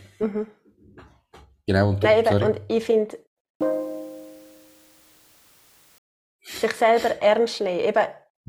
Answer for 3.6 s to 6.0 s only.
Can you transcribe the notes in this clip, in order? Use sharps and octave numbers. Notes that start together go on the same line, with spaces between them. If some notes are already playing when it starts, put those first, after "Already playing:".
D#4 C5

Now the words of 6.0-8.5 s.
sich selber ernst nehmen. Eben,